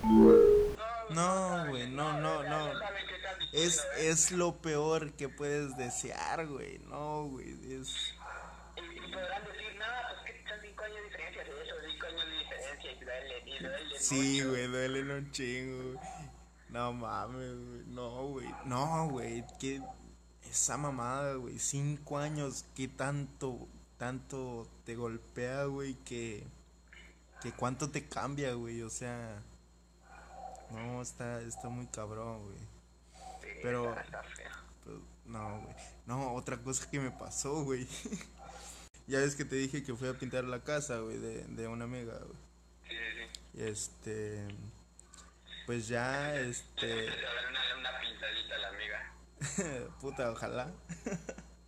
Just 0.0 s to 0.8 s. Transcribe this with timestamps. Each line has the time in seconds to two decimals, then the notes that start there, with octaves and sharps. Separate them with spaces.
0.04 A3
0.10 E4
0.16 G4
0.23 A#4
0.29 G#4